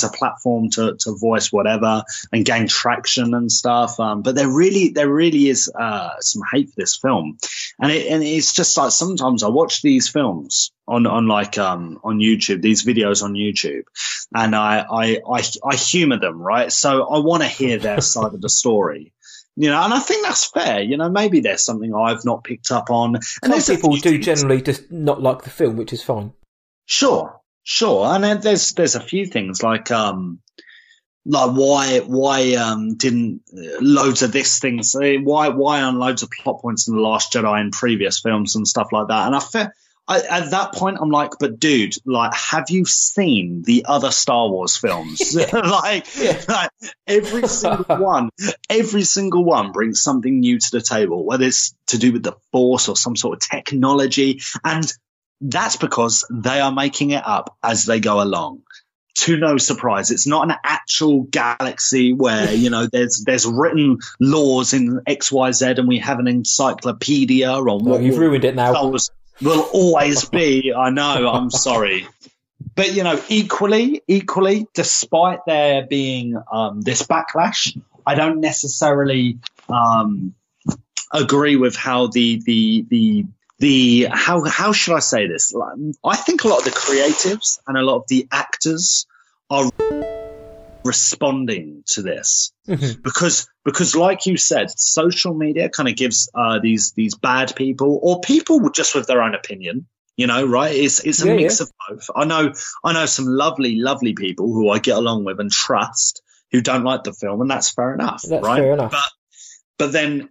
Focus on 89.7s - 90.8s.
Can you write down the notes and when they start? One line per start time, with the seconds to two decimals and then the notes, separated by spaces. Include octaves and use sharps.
89.80 A4
89.91 D4
90.02 E5